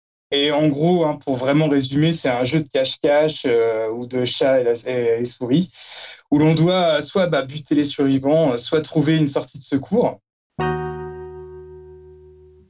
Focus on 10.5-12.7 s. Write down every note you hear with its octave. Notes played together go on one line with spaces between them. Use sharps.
D#2 F#4 A#5 D#6 G6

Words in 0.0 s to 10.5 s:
Et en gros, hein, pour vraiment résumer, c'est un jeu de cache-cache euh, ou de chat et, souris, où l'on doit soit bah, buter les survivants, soit trouver une sortie de secours.